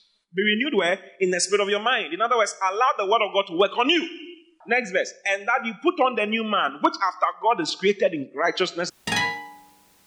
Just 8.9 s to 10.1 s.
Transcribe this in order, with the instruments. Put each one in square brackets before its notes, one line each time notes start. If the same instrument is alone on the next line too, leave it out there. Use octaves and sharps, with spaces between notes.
[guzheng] A#5
G#5
B5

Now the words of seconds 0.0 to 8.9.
Be renewed where? In the spirit of your mind. In other words, allow the word of God to work on you. Next verse. And that you put on the new man, which after God is created in righteousness